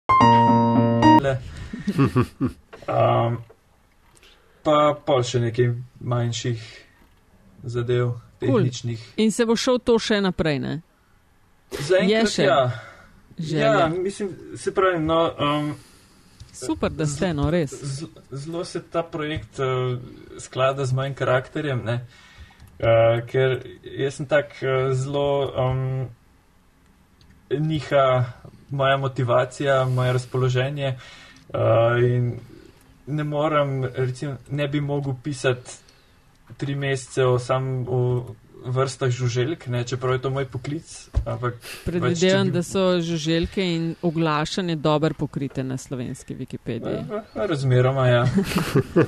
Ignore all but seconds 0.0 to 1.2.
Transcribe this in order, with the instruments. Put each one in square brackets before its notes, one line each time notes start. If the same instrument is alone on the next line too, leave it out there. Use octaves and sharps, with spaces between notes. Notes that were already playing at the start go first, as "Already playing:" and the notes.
[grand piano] C6
[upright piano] A#2 [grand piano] A#5
[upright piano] A#2
A#2
[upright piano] D#4 [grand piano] A#5